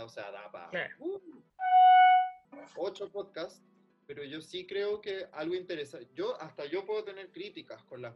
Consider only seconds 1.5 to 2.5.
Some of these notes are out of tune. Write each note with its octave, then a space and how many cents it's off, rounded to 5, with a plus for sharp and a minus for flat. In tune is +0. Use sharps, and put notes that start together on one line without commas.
F#5 -5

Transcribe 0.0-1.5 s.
o sea, da para uh,